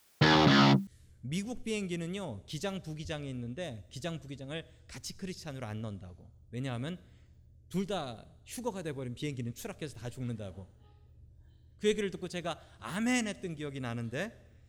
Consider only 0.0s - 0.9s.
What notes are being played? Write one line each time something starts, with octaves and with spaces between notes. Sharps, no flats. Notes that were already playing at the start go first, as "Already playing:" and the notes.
D#2
C#2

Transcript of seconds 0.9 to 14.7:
미국 비행기는요 기장 부기장이 있는데 기장 부기장을 같이 크리스찬으로 안 넣는다고. 왜냐하면 둘 다 휴거가 돼버린 비행기는 추락해서 다 죽는다고. 그 얘기를 듣고 제가 아멘 했던 기억이 나는데